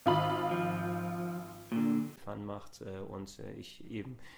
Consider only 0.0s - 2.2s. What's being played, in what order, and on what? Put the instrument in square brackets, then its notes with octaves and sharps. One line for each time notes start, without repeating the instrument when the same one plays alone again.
[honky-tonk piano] G#1 F4 B5
[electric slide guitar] F3
A#2 D3